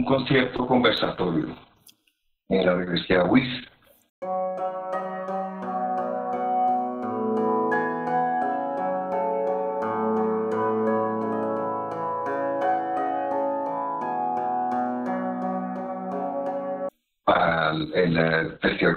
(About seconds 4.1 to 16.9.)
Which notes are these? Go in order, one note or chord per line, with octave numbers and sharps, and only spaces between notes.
F#3 C#5
F#3 E5
F#3 D#5
F#3
B2
B2
B2 F#5
B2
A2
E3
E3 G#5
E3 F#5
C#3 E5
F#3 E5
C#3 A4
F#3
A2
F#3
A2 B4
A2 C#5
C#3 E5
D#5
E5
E3
E3
C#3
C#3 F#5
C#3 D#5
C#3 A5
E3
B2 G#5
B2
B2
F#3
F#3
F#3
C#3
F#3